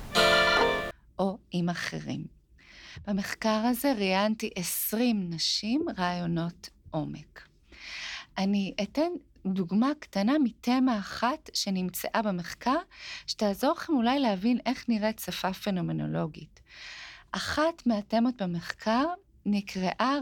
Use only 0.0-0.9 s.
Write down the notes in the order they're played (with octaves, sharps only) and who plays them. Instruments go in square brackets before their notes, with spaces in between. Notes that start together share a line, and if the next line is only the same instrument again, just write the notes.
[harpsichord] F3 A3 D4 [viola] D5 [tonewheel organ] B5 F6
[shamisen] G#3 C4 A#4